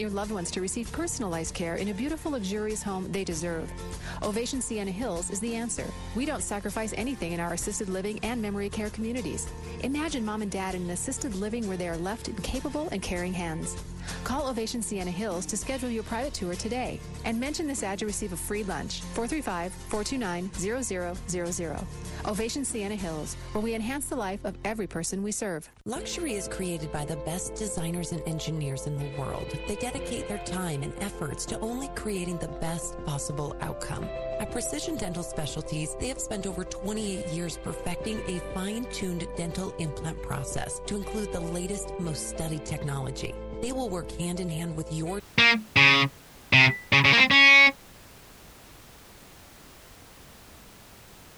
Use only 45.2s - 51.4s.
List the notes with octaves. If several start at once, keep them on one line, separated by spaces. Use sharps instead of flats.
A#3
C#3
C3
C#3
C#3
A#3
C4
C#4